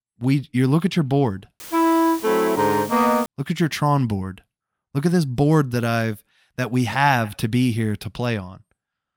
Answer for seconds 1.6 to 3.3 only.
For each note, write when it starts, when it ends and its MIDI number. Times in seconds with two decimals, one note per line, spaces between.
1.73 2.14 64
2.24 2.56 54
2.24 2.56 57
2.24 2.56 60
2.24 2.56 64
2.56 2.84 44
2.56 2.84 50
2.56 2.84 72
2.56 2.84 82
2.90 3.22 58
2.90 3.22 59
2.90 3.22 75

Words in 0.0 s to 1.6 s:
we you look at your board.